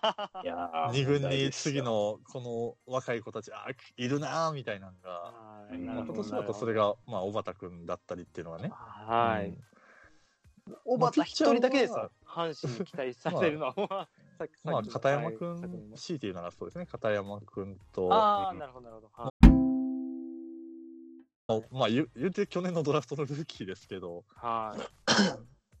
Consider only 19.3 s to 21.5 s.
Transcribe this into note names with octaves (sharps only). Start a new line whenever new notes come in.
C4 E4